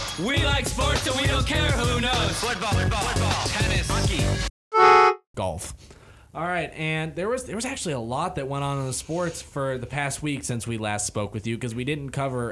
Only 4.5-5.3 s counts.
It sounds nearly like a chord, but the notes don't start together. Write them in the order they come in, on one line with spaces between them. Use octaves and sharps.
A4 F#4 G#4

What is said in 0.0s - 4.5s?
We like sports and we don't care who knows. Football, football, football, tennis, hockey.